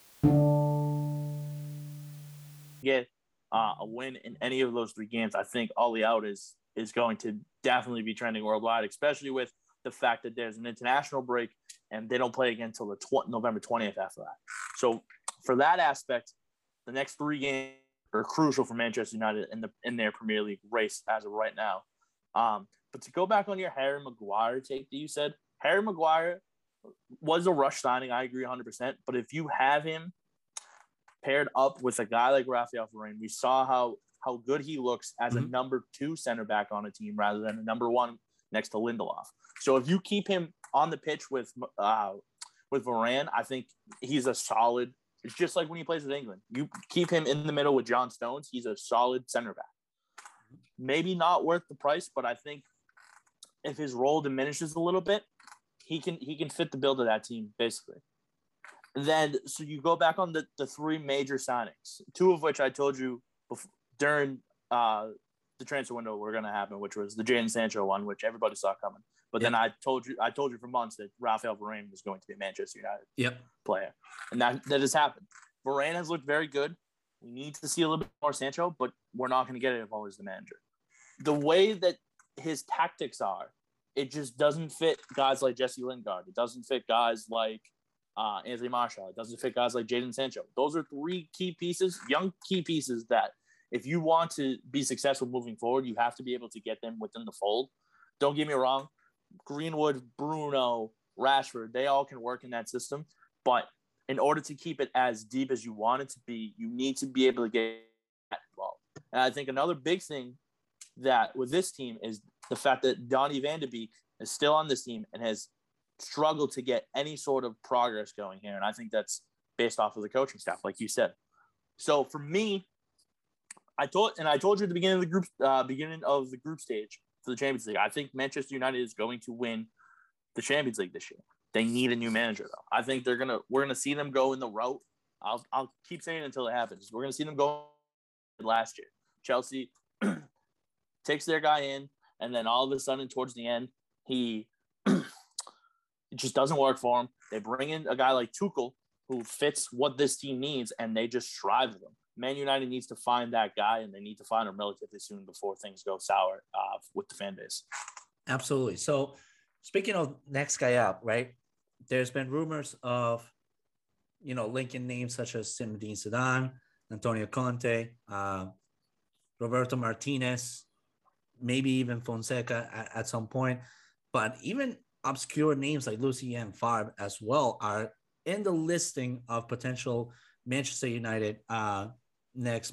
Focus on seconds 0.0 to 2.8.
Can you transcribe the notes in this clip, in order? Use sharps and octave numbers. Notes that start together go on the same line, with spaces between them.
D3 D4